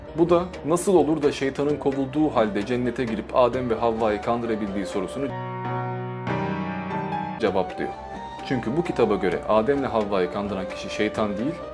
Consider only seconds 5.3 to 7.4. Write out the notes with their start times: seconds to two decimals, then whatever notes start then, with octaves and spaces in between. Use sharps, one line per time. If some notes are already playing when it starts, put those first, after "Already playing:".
Already playing: B2 F#3 A#5
5.65 B2 F#3
6.27 F#2 D#3 G3
6.90 F#2 D#3 G3 A5
7.12 G#5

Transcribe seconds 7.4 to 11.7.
cevaplıyor. Çünkü bu kitaba göre Adem ile Havva'yı kandıran kişi şeytan değil,